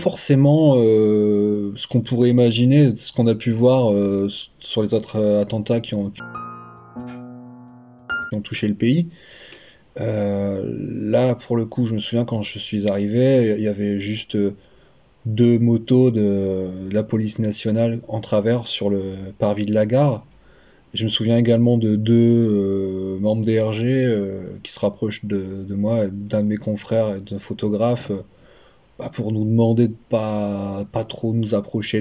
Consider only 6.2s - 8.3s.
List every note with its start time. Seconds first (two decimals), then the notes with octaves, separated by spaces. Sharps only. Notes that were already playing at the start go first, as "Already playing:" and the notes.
Already playing: A#2 F3 F6
6.35 D#6
6.96 B2
8.10 F6